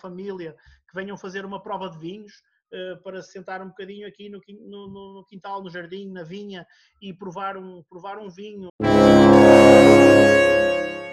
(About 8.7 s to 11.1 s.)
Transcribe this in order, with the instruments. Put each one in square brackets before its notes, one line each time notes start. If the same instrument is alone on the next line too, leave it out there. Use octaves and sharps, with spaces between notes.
[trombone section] C#2 G#2 [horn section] E3 C4 E4
[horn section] F3 C#5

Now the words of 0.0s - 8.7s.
família, que venham fazer uma prova de vinhos, eh, para se sentar um bocadinho aqui no, quintal, no jardim, na vinha e provar um, provar um vinho